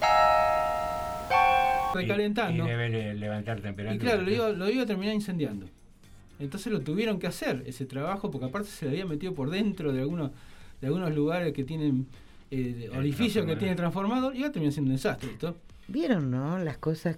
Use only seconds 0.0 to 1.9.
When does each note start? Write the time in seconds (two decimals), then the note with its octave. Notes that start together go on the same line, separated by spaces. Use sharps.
0.02 D#5 F5 F#5 G#5 A#5 E6
1.30 C5 F#5 G5 A5 C#6